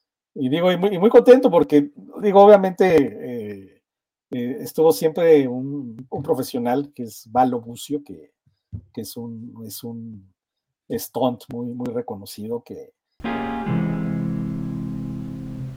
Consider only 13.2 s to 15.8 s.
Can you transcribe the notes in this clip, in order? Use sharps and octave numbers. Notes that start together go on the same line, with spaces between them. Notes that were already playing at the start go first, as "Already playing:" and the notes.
A#3 C#4 F4 G4 G#4
C3 E3 G#3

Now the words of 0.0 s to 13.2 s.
digo, y muy, contento porque, digo, obviamente eh, eh, estuvo siempre un, profesional que es Valo Bucio, que, es un, es un stunt muy, muy reconocido, que,